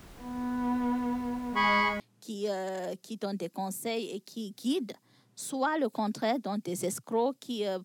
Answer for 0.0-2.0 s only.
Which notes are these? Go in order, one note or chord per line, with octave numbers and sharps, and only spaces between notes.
B3
G#3 G#4 B5 C#6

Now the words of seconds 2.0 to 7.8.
qui, qui donnent des conseils et qui guident, soit le contraire, donc des escrocs qui euh,